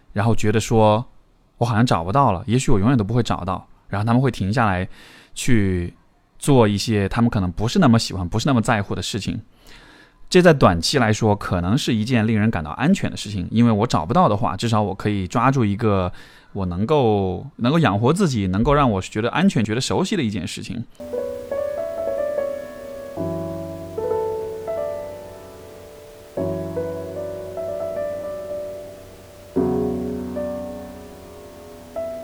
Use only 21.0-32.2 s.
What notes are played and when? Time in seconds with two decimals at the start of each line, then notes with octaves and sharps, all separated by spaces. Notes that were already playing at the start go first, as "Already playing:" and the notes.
Already playing: E2 D5
21.13 B4
21.18 C#5
21.51 C#5
21.57 D5
21.77 E5
21.98 E5
22.07 C#5
22.18 D5
22.38 C#5
23.17 F#2 E3
23.98 A4
24.03 B4
24.11 A4
24.67 E5
24.77 D5
26.37 F#2 E3 C#5
26.76 B4
27.16 D5
27.57 E5
27.68 D5
27.80 E5
27.96 D5
28.23 D5
28.50 D5
29.56 E2 C#3 F#3
30.36 D5
31.96 E5